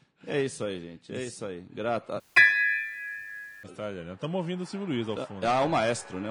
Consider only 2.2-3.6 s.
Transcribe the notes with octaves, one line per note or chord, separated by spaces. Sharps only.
G#6 A6 B6 D7 D#7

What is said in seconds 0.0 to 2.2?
É isso aí, gente, é isso aí. Grata.